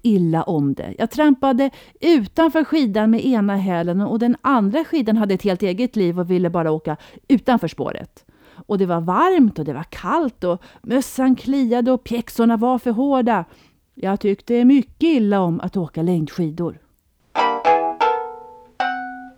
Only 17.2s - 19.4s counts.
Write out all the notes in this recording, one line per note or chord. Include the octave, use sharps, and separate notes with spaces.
D3 G3 A#3 B5
E3 B3 G#4
B3 A4 A#4
C4 F#5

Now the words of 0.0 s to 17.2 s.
illa om det. Jag trampade utanför skidan med ena hälen och den andra skidan hade ett helt eget liv och ville bara åka utanför spåret. Och det var varmt och det var kallt och mössan kliade och pjäxorna var för hårda. Jag tyckte mycket illa om att åka längdskidor.